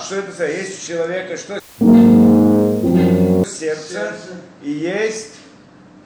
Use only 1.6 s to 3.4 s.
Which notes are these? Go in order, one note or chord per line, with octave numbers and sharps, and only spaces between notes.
G#2 F#3 A#3 D#4
F#2 F3 C4 F4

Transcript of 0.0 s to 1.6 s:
Что это за? Есть у человека что?